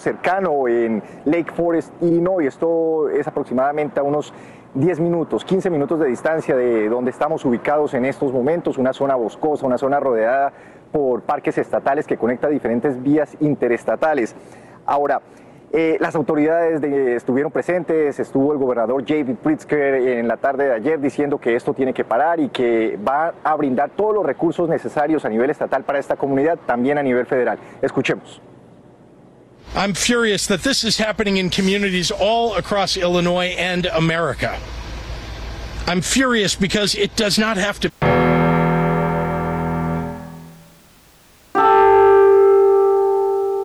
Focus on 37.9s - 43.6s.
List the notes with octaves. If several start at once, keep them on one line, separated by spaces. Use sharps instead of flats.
E1 E2
G4 A4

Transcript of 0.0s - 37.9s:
cercano en Lake Forest, Illinois. Esto es aproximadamente a unos 10 minutos, 15 minutos de distancia de donde estamos ubicados en estos momentos, una zona boscosa, una zona rodeada por parques estatales que conecta diferentes vías interestatales. Ahora, eh, las autoridades estuvieron presentes, estuvo el gobernador David Pritzker en la tarde de ayer diciendo que esto tiene que parar y que va a brindar todos los recursos necesarios a nivel estatal para esta comunidad, también a nivel federal. Escuchemos. I'm furious that this is happening in communities all across Illinois and America. I'm furious because it does not have to